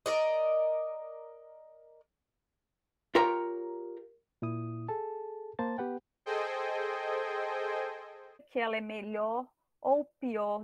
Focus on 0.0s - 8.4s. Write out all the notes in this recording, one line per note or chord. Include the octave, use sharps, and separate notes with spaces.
A#4 D5 D#5
F4 G4 A#4 C#5 G5 A#5
A#2 E4 D#6
G#4 A4 A5
A#3 C5 A5 A6
B3 G4 B4 F#5 G5
G#4 A4 C5 D#5 G5 G#5